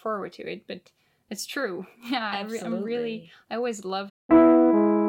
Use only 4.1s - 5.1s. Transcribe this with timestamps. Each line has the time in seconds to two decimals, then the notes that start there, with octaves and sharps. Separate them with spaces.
4.30 B3 E4
4.74 G#3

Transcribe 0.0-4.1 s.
forward to it, but it's true. Yeah, I I'm really, I always love